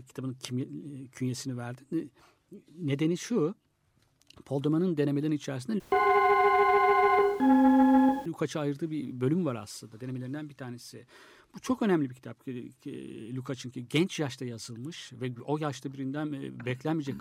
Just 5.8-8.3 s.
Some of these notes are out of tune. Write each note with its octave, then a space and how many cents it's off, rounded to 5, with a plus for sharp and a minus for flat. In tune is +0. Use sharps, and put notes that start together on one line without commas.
G#4 -45 F#5 +0 C6 +0
C4 +0 G#5 +15